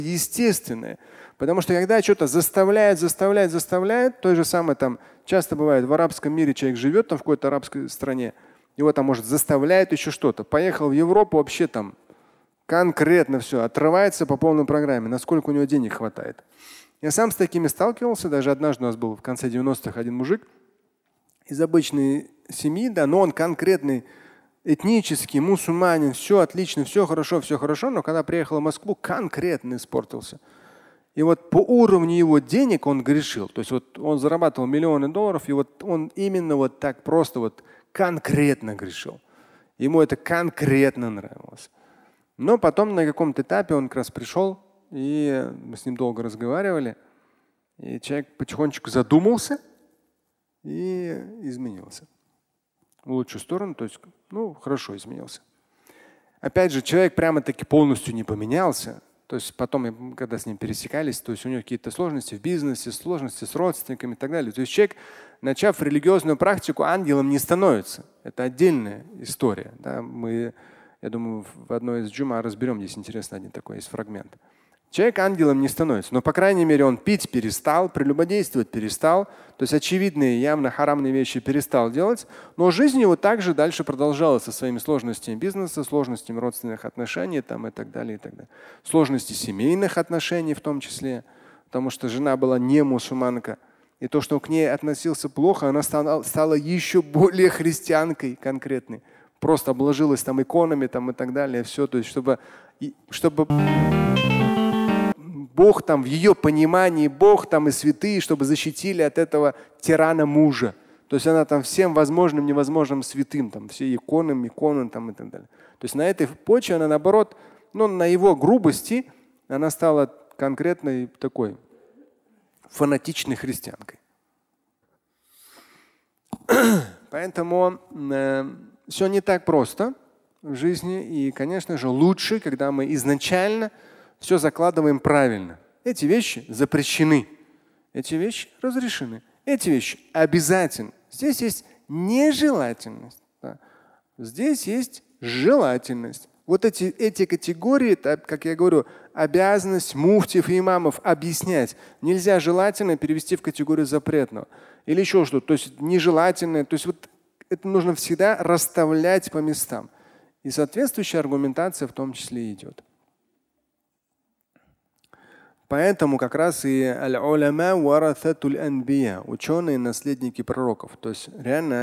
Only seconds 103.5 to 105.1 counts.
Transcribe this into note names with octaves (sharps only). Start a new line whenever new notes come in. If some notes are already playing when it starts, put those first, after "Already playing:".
Already playing: D3
G3
D#4
D#2
G3 F4
C2
C5
C2
A4
A3 G4
A3
A3
G3 D#4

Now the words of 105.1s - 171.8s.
Бог там в ее понимании, Бог там и святые, чтобы защитили от этого тирана мужа. То есть она там всем возможным, невозможным святым, там все иконам, иконам там и так далее. То есть на этой почве она наоборот, ну, на его грубости она стала конкретной такой фанатичной христианкой. Поэтому э, все не так просто в жизни. И, конечно же, лучше, когда мы изначально все закладываем правильно. Эти вещи запрещены. Эти вещи разрешены. Эти вещи обязательны. Здесь есть нежелательность. Да. Здесь есть желательность. Вот эти, эти категории, это, как я говорю, обязанность муфтив и имамов объяснять. Нельзя желательно перевести в категорию запретного. Или еще что-то. То есть нежелательное. То есть вот это нужно всегда расставлять по местам. И соответствующая аргументация в том числе идет. Поэтому как раз и ученые наследники пророков. То есть реально